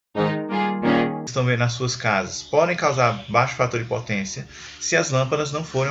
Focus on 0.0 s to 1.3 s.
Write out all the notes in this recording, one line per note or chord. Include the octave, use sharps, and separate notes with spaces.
G#2 D#3 G#3 D#4
G3 A#3 F4 G#4
A#2 D#3 A#3 C#4 G#4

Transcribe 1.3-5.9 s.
estão vendo nas suas casas podem causar baixo fator de potência se as lâmpadas não forem